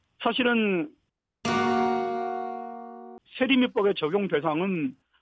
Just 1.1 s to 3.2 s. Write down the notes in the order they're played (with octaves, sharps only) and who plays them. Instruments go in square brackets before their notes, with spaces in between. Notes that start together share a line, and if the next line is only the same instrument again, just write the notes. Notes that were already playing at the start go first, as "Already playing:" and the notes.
[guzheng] A#3 F#4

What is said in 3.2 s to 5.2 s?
세리미법의 적용 대상은